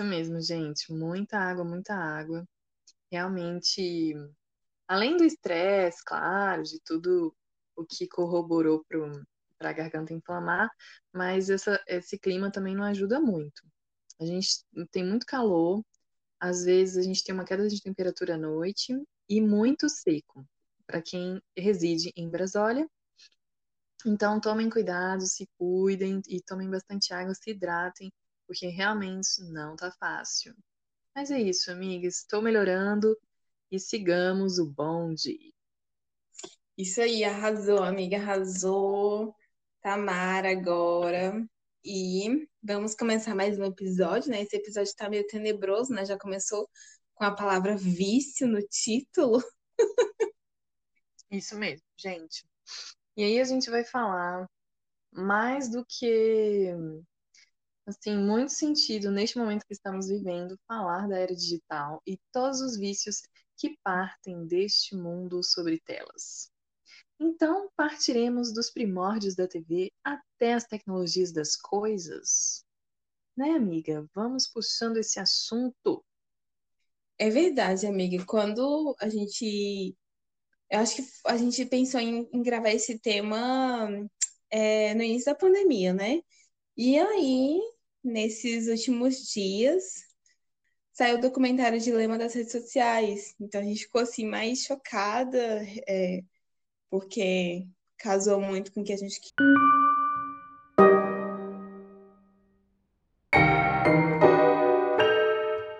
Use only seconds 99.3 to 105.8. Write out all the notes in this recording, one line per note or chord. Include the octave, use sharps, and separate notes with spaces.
C#4 F#6
D6
G3 G4 D#5
C2 D#3 F5 G5 A#6 C#7
D#3 E3 D#4 A#4 C7
D4 F#4 G4 B4 D#5
A4 D#5 G6 F7